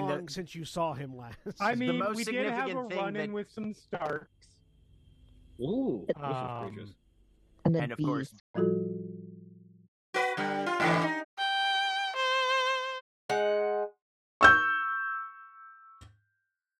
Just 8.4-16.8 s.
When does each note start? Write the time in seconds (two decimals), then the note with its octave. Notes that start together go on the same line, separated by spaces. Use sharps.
8.55 A2 F3 G3 F4 F#4 A4
10.14 F#4 B4
10.37 D3 G3
10.66 F4
10.80 G#2 D3 E3
11.02 D#4
11.38 G5
12.16 C5
13.30 G#3 D#4 F#5
14.41 C#6 E6 G6